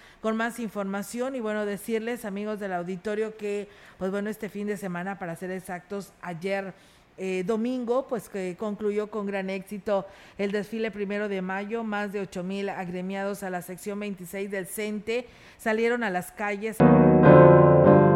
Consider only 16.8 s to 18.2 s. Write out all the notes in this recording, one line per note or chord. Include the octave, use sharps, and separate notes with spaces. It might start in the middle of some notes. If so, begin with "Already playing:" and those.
Already playing: D#2 D#3 F#3 B3
F2 D3 F3
G2 D3 F3